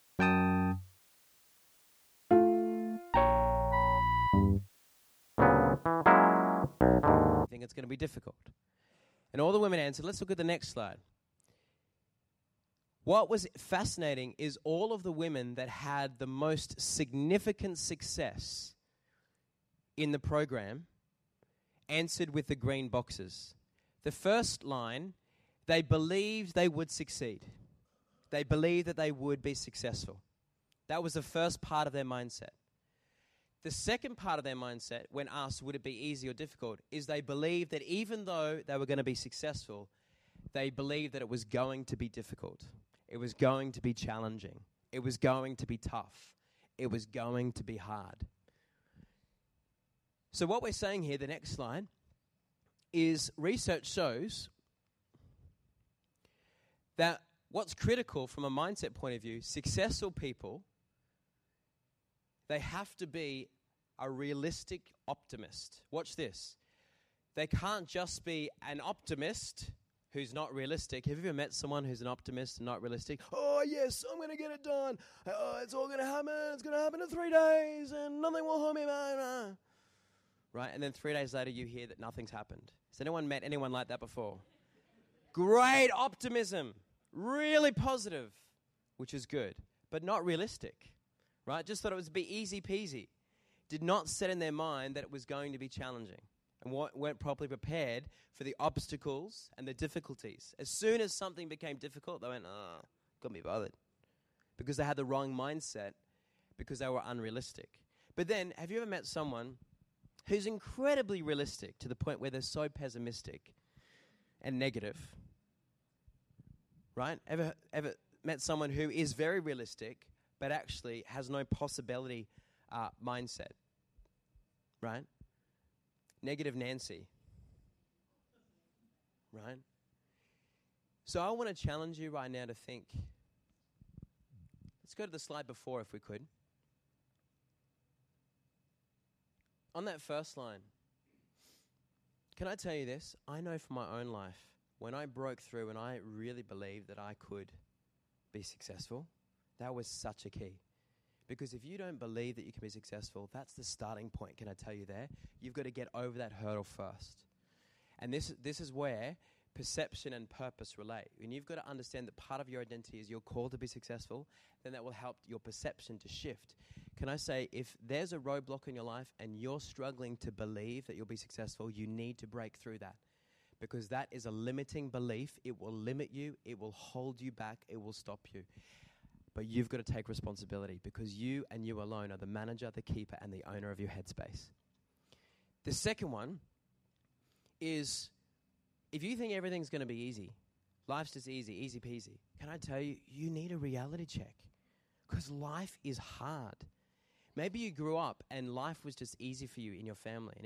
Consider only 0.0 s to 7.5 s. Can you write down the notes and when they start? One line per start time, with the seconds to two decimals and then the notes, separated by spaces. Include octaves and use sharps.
0.19 F#2 G5 A5 D#6
2.31 A3 F4
3.14 A#1 C#5 G5 A#5
3.72 B5
4.33 E2 G2
5.38 D2 A#2 C#3 F#3 B3
5.86 E3
6.06 F#3 G#3 A#3 C#4 E4 F4
6.81 B1
7.03 D#2 G#2 D3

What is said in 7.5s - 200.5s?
think it's going to be difficult? And all the women answered. Let's look at the next slide. What was fascinating is all of the women that had the most significant success in the program answered with the green boxes. The first line, they believed they would succeed. They believed that they would be successful. That was the first part of their mindset. The second part of their mindset, when asked would it be easy or difficult, is they believed that even though they were going to be successful, they believed that it was going to be difficult. It was going to be challenging. It was going to be tough. It was going to be hard. So, what we're saying here, the next slide, is research shows that what's critical from a mindset point of view, successful people, they have to be a realistic optimist. Watch this. They can't just be an optimist who's not realistic. Have you ever met someone who's an optimist and not realistic? Oh, yes, I'm going to get it done. Oh, it's all going to happen. It's going to happen in three days and nothing will hold me back. Right? And then three days later, you hear that nothing's happened. Has anyone met anyone like that before? Great optimism. Really positive, which is good, but not realistic. Right? Just thought it would be easy peasy. Did not set in their mind that it was going to be challenging and weren't properly prepared for the obstacles and the difficulties. As soon as something became difficult, they went, ah, oh, couldn't be bothered. because they had the wrong mindset because they were unrealistic. But then, have you ever met someone who's incredibly realistic to the point where they're so pessimistic and negative? Right? Ever, ever met someone who is very realistic but actually has no possibility uh, mindset? Right? Negative Nancy. Right? So I want to challenge you right now to think. Let's go to the slide before if we could. on that first line, can I tell you this? I know from my own life, when I broke through and I really believed that I could be successful, that was such a key. Because if you don't believe that you can be successful, that's the starting point, can I tell you there? You've got to get over that hurdle first. And this, this is where perception and purpose relate. And you've got to understand that part of your identity is you're called to be successful, then that will help your perception to shift. Can I say, if there's a roadblock in your life and you're struggling to believe that you'll be successful, you need to break through that. Because that is a limiting belief. It will limit you, it will hold you back, it will stop you. But you've got to take responsibility because you and you alone are the manager, the keeper, and the owner of your headspace. The second one is if you think everything's going to be easy, life's just easy, easy peasy, can I tell you, you need a reality check because life is hard. Maybe you grew up and life was just easy for you in your family and